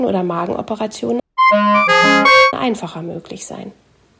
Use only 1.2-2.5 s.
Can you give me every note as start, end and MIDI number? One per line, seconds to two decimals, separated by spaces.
1.38 1.50 84
1.51 1.79 56
1.74 1.84 86
1.88 2.02 53
1.88 2.20 68
2.04 2.23 53
2.04 2.23 56
2.04 2.23 61
2.25 2.44 72
2.25 2.46 85